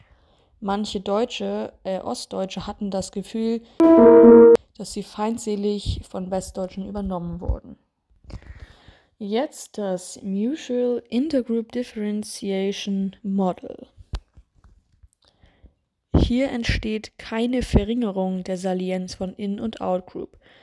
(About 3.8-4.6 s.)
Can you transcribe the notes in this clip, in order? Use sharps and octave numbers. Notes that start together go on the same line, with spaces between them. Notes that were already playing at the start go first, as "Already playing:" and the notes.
Already playing: E4
A#3
A#3